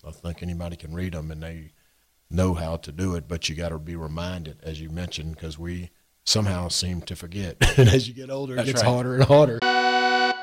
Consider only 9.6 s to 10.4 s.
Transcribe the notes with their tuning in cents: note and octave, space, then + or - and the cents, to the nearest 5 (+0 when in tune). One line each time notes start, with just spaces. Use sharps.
B3 +0 F#4 +25 F#5 +0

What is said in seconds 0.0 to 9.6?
I think anybody can read them, and they know how to do it. But you got to be reminded, as you mentioned, because we somehow seem to forget. and as you get older, That's it gets right. harder and harder.